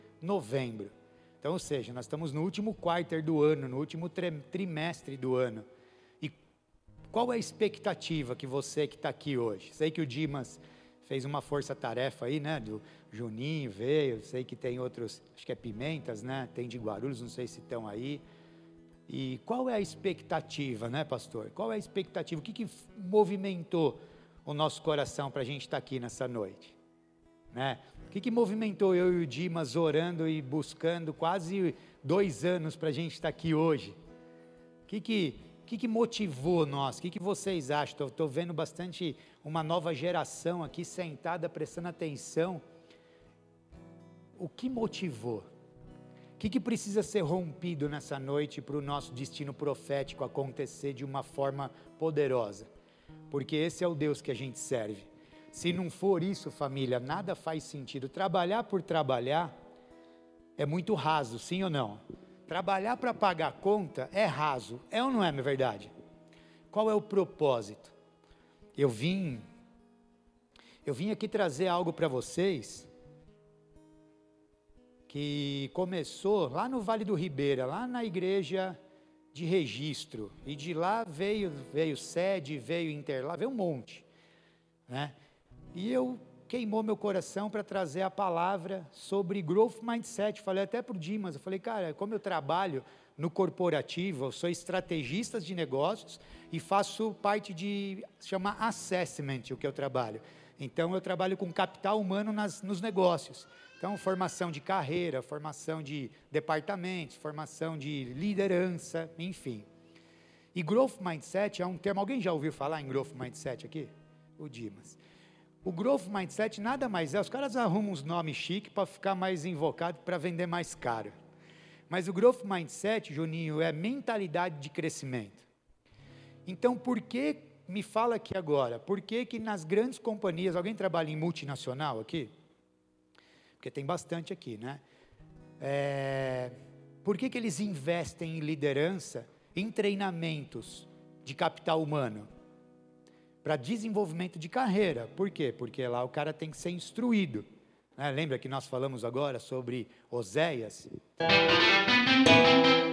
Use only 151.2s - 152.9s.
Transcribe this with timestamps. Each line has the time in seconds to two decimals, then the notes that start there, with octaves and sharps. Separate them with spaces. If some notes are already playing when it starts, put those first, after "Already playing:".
Already playing: E3
151.30 G3
151.49 F3
151.60 A3
151.69 G3
151.88 B3
152.07 C4
152.26 E3 B3
152.45 C4
152.64 C4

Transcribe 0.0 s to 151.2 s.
novembro. Então, ou seja, nós estamos no último quarter do ano, no último trimestre do ano. E qual é a expectativa que você que está aqui hoje? Sei que o Dimas fez uma força-tarefa aí, né? Do Juninho veio, sei que tem outros, acho que é Pimentas, né? Tem de Guarulhos, não sei se estão aí. E qual é a expectativa, né, pastor? Qual é a expectativa? O que, que movimentou o nosso coração para a gente estar tá aqui nessa noite? Né? O que, que movimentou eu e o Dimas orando e buscando quase dois anos para a gente estar aqui hoje? O que, que, que, que motivou nós? O que, que vocês acham? Estou vendo bastante uma nova geração aqui sentada prestando atenção. O que motivou? Que, que precisa ser rompido nessa noite para o nosso destino profético acontecer de uma forma poderosa? Porque esse é o Deus que a gente serve. Se não for isso, família, nada faz sentido. Trabalhar por trabalhar é muito raso, sim ou não? Trabalhar para pagar conta é raso, é ou não é, minha verdade? Qual é o propósito? Eu vim eu vim aqui trazer algo para vocês que começou lá no Vale do Ribeira, lá na igreja de registro, e de lá veio veio sede, veio interlar, veio um monte, né? E eu queimou meu coração para trazer a palavra sobre growth mindset. Falei até para o Dimas, eu falei, cara, como eu trabalho no corporativo, eu sou estrategista de negócios e faço parte de, chama assessment, o que eu trabalho. Então, eu trabalho com capital humano nas, nos negócios. Então, formação de carreira, formação de departamentos, formação de liderança, enfim. E growth mindset é um termo, alguém já ouviu falar em growth mindset aqui? O Dimas. O growth mindset nada mais é, os caras arrumam uns nomes chiques para ficar mais invocado, para vender mais caro. Mas o growth mindset, Juninho, é mentalidade de crescimento. Então, por que, me fala aqui agora, por que que nas grandes companhias, alguém trabalha em multinacional aqui? Porque tem bastante aqui, né? É, por que que eles investem em liderança, em treinamentos de capital humano? para desenvolvimento de carreira. Por quê? Porque lá o cara tem que ser instruído. Né? Lembra que nós falamos agora sobre Oséias?